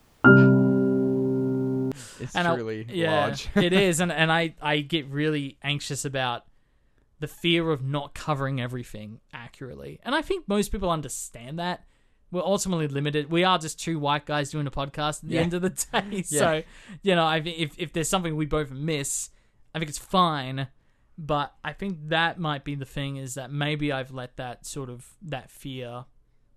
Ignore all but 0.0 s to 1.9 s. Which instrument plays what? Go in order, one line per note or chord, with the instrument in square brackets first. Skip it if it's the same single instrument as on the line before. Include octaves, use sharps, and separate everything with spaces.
[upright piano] C3 G3 F6